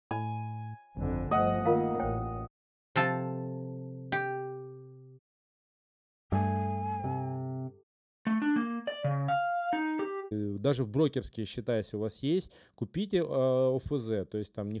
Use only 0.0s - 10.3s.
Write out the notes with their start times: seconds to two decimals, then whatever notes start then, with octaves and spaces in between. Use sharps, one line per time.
0.11 A2 G#5 B5
0.97 G1 F2 D3
1.31 G1 F3 A3 D#5 F#5
1.66 D#3 A#3 F4 A#4 F5
1.99 A1 C5 C#5 G5
2.96 C3 F3 A4
4.12 G4
6.32 G2 A3 G#5
7.04 C3
8.27 A3
8.42 D4
8.56 A#3
8.87 D5
9.04 C#3
9.28 F5
9.73 D#4
9.99 G4